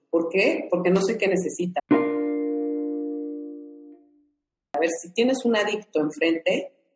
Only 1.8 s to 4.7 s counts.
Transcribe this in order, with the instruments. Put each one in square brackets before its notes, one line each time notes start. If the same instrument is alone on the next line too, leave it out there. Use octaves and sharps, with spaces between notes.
[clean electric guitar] D4 F4 A#4 D5 F5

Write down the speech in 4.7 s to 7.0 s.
A ver, si tienes un adicto enfrente